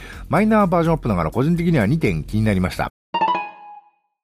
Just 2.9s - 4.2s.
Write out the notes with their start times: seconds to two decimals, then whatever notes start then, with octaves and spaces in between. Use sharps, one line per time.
3.14 A#5
3.21 A5
3.28 B5
3.35 G#5